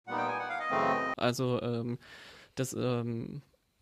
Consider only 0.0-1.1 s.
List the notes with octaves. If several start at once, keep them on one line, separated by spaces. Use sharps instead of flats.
A#2 G3 B3 D#4 F#5
G5
G#5
F#5
F5
D#5
F#2 C#3 E3 A3 C4